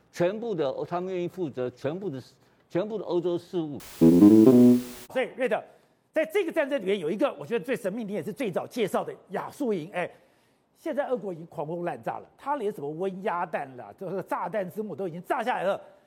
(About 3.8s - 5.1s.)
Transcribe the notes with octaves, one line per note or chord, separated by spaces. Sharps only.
E2
F2
G#2
A2
C3
B2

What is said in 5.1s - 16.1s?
所以瑞德，在这个战争里面有一个我觉得最神秘，你也是最早介绍的亚速营。哎，现在俄国已经狂轰滥炸了，他连什么温压弹啦，这个炸弹之母都已经炸下来了。